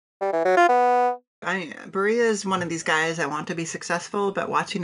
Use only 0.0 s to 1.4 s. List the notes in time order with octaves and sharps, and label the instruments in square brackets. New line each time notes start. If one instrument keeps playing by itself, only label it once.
[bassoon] G3
E3
F#3
F4
B3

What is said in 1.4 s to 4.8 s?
I mean, Barria is one of these guys I want to be successful, but watching